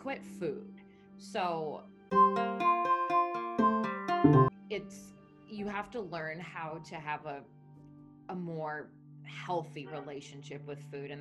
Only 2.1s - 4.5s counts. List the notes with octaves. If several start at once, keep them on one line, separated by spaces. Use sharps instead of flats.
G3 C5
A#3
F4
C5
F4
A#3
A3 C5
G3
F4
D3
C3 C5